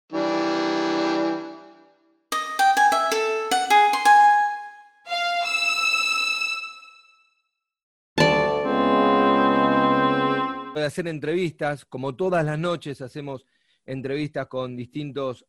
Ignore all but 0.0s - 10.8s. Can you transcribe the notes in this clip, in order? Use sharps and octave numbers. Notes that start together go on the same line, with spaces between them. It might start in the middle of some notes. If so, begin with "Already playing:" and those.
E3 G3 D4
D#5
G5
G#5
E5
A4
F#5
G#4
C6
G#5
F5
E6
D2 G2 D5 A5
C#2 C#3 G#3 B3 C4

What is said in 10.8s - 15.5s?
de hacer entrevistas, como todas las noches hacemos entrevistas con distintos